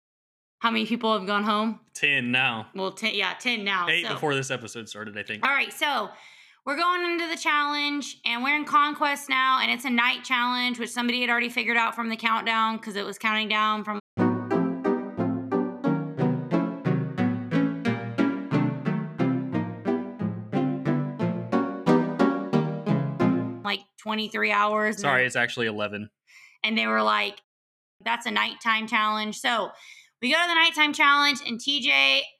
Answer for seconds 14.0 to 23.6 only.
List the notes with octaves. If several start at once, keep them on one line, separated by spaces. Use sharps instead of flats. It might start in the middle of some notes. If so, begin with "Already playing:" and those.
A2 F#3 B3 D#4 F#4
F3 A3 C4 E4 G4
G3 B3 D#4 G4
A2 F3 A3 C4 F4
F#3 B3 D4 G4
D#3 F#3 A#3 C#4
C3 D#3 F#3 B3
F3 A3 C#4 E4
C3 D#3 F#3
A2 F#3 B3
E3 A3 C#4
A#2 G3 A#3
G3 A#3 C#4 E4
C3 D#3 F#3 A3 D4
D#3 F#3 A3
C3 E3 G3 C4 F4
A2 F3 A#3 D#4
G3 B3 E4 G4
A2 F3 G#3
D3 G3 C4 F4
D3 G3 B3 E4
A#2 F3 A3
G3 A#3 C#4 F#4
E3 G3 B3 D#4 G4
G3 A#3 C#4 F#4
D#3 G3 A#3
C#3 E3 G#3
A#2 F3 G#3 C4 F4